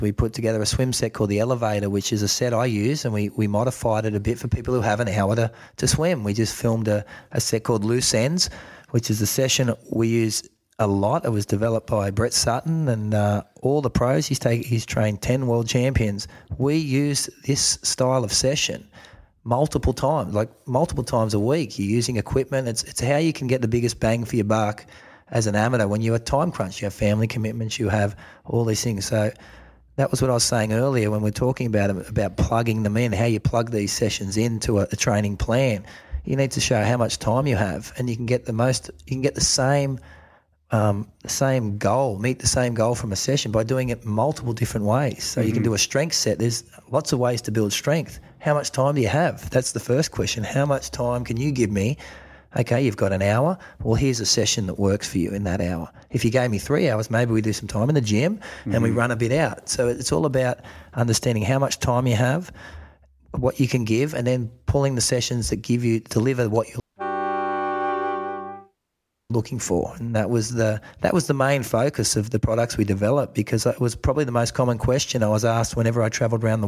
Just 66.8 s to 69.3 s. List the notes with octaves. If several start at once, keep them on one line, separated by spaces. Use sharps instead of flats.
G2 G3 F#4 G4